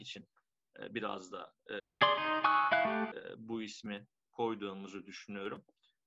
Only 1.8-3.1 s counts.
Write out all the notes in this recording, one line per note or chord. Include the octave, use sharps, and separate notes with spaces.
G#4 D5 C6
D#4
G#5 C#6 D#6 E6 F#6
E4 E5 F5 F#6
A3 G4